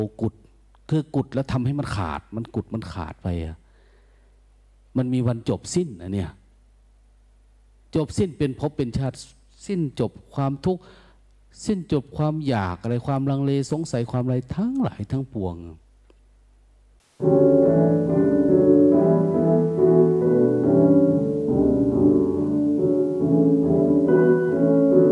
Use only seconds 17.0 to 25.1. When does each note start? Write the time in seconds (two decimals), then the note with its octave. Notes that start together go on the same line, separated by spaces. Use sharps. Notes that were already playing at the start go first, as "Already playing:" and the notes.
17.20 D2 D3 F#3 C#4 G4
17.62 G2 E3 A3 D4
18.05 D2 C#3 G3 D4
18.48 G2 D3 F#3
18.91 E3 G3 B3 E4
19.34 E3 B3 E4 A4
19.77 E3 B3 F#4 A4
20.20 B2 A3 D4 F#4 B4
20.62 G2 E3 G3 C#4
21.06 D2 D3 A3
21.48 C#2 B2 G3 D4
21.91 F#2 D3 G3
22.34 D3 A3 D4
22.77 C#3 F#3 C#4
23.20 C#3 E3 A3
23.63 E2 D3 G3 C#4 E4
24.06 E3 B3 F#4 B4
24.49 E3 A3 C#4
24.91 D3 F#3 B3 D4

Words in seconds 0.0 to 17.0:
กุดคือกุดแล้วทำให้มันขาด มันกุดมันขาดไปอะมันมีวันจบสิ้นอันเนี้ยจบสิ้นเป็นพบเป็นชาติสิ้นจบความทุกข์สิ้นจบความอยากอะไรความลังเลสงสัยความอะไรทั้งหลายทั้งปวง